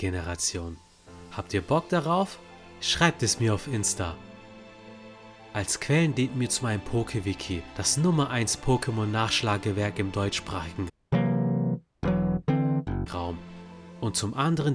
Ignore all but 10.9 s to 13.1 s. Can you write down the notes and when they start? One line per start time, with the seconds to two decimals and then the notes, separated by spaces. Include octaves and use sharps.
11.12 C3 E3 F#3 A#3
12.03 E1 E3 F#3
12.48 D3 E3 C4
12.87 F#1